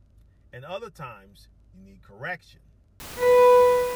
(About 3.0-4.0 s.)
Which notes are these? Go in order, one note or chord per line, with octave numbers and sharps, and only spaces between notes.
B4